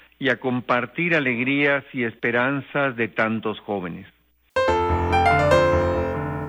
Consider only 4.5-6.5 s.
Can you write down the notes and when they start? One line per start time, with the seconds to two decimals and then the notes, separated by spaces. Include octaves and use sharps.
4.56 C5
4.68 F2 A4
4.89 F1
5.10 F1 G5
5.26 D3 F5
5.39 D5
5.51 F2 C5
5.72 F1
5.94 F1
6.14 D3